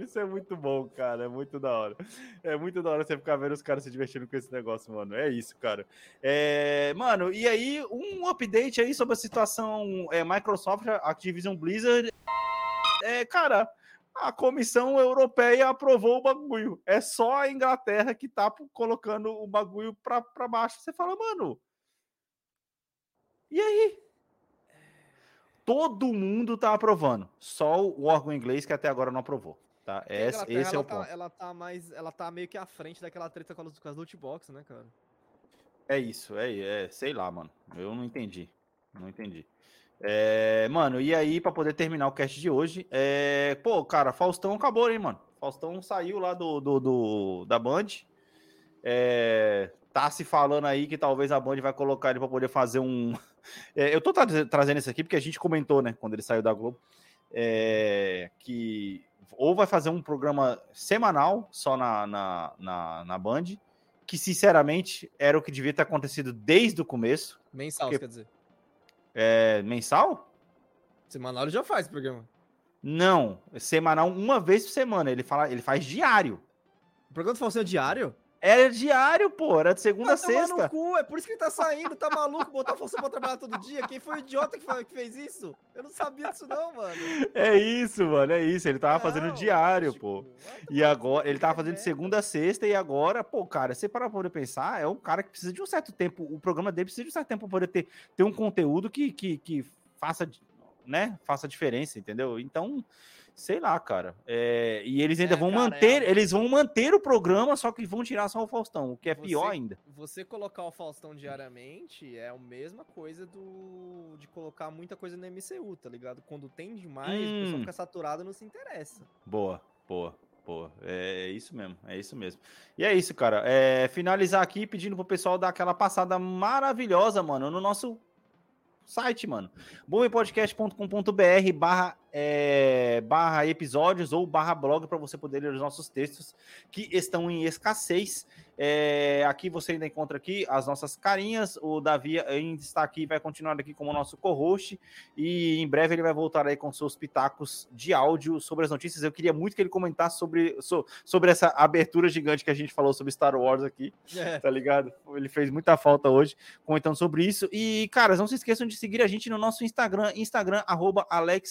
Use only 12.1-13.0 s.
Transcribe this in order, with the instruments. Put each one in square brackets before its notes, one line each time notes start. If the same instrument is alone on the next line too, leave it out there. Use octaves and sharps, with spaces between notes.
[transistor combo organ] E5 A#5 C6
[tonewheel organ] D#6